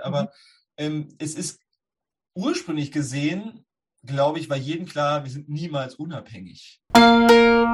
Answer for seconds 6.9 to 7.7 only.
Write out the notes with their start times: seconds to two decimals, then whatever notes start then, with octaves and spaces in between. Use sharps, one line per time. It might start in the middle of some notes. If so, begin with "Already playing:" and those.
6.95 A#3 F5
7.29 A#4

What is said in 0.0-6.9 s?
Aber mhm. ähm, es ist ursprünglich gesehen, glaube ich, war jedem klar, wir sind niemals unabhängig.